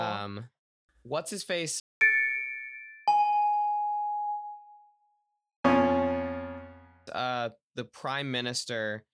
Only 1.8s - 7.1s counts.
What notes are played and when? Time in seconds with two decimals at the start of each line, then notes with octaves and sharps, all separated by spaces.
2.01 A6 C#7 D7
3.08 G#5
5.64 F2 B2 C#4 F4 G#5